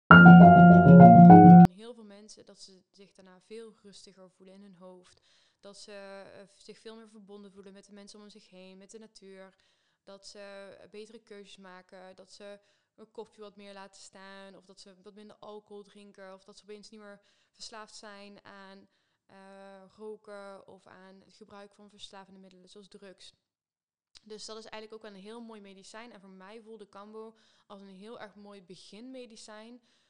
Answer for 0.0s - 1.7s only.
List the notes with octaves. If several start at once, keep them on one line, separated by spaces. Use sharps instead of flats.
F2 F6
F3 F#5
F#2 F5
F3
F#2
C#3 F3
A#2 F5
F3
G#2 F#5
F3